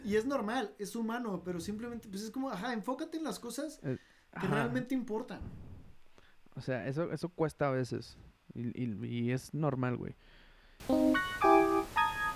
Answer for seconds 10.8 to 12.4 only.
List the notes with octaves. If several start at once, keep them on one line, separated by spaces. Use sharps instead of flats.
C4 D#4
C#6 F#6 A#6
E4 G4 G5 G#5 D6 D#6
A5 A#5 D#6 G#6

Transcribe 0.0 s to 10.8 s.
Y es normal, es humano, pero simplemente, pues es como, ajá, enfócate en las cosas eh, que realmente importan. O sea, eso, eso cuesta a veces. Y, y es normal, güey.